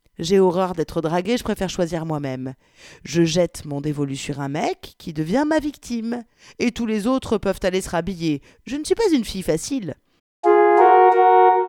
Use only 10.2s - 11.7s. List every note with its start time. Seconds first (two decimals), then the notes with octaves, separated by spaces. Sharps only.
10.44 F4 G#4
10.78 F#4 A#4
11.13 F#4 A#4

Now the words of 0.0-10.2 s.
J'ai horreur d'être draguée, je préfère choisir moi-même. Je jette mon dévolu sur un mec qui devient ma victime. Et tous les autres peuvent aller se rhabiller. Je ne suis pas une fille facile.